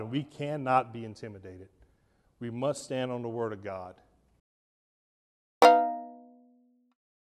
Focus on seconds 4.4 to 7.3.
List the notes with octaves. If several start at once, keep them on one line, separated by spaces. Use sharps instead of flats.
B3 D#4 F5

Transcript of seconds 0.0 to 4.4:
And we cannot be intimidated. We must stand on the Word of God,